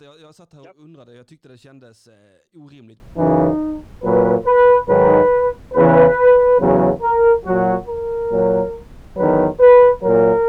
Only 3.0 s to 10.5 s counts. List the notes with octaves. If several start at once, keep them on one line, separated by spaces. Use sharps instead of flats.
F#2 C#3 E3 D#4
A#2 F#3 B4
B4
G#2 D#3 F#3 B4
E2 C#3 E3 B4
E2 C#3 F#3
A#4
A#2 F#3 F#4
A#4
A#2 F#3
E2 D#3 F#3 B4
B4
A#2 F#3 A#4